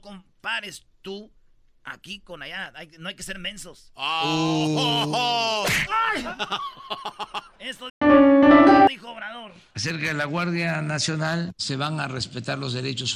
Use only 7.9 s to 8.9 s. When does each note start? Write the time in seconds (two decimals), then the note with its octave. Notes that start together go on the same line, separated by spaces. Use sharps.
8.01 D4
8.10 C#4
8.43 D4
8.51 E4
8.67 G4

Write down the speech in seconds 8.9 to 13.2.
dijo Obrador. Acerca de la Guardia Nacional, se van a respetar los derechos